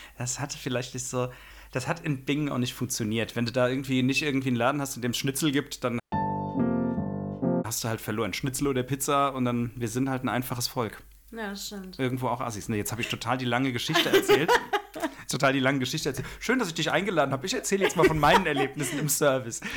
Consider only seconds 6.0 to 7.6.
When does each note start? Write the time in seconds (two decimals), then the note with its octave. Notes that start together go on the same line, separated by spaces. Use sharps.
6.12 G1 A5
6.55 F2 C3 F3 A#3
6.97 G1
7.42 C3 F3 A#3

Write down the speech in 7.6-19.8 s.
hast du halt verloren. Schnitzel oder Pizza und dann, wir sind halt ein einfaches Volk. Ja, das stimmt. Irgendwo auch Assis. Ne, jetzt habe ich total die lange Geschichte erzählt. total die lange Geschichte erzählt. Schön, dass ich dich eingeladen habe. Ich erzähle jetzt mal von meinen Erlebnissen im Service.